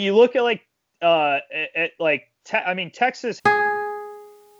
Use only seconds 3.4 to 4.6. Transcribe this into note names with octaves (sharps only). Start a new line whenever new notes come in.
G#4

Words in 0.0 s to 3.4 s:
you look at like uh at, at, like te- I mean Texas